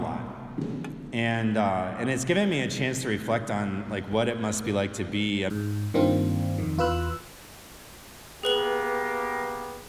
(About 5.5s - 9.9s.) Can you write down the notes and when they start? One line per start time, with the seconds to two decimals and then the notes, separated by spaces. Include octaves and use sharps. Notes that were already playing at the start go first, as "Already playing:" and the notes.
5.51 G#2
5.94 G2 D#3 A#3 C4 D4 F4
6.58 F2 D#3
6.78 E2 F4 B4 E6 F#6
8.43 A#3 B3 G4 G#4 B4 F#7